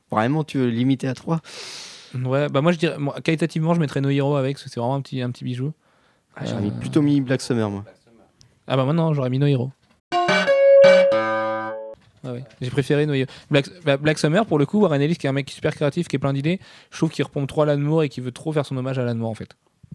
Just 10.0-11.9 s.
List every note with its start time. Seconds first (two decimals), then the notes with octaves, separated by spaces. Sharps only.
10.12 F4
10.28 F#3
10.47 C#5
10.84 F#3
11.12 A2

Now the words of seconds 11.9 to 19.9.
Ah ouais. J'ai préféré No Hero. Black, bah, Black Summer, pour le coup, Warren Ellis, qui est un mec super créatif, qui est plein d'idées, je trouve qu'il repompe trop à Moore et qu'il veut trop faire son hommage à Alan Moore en fait.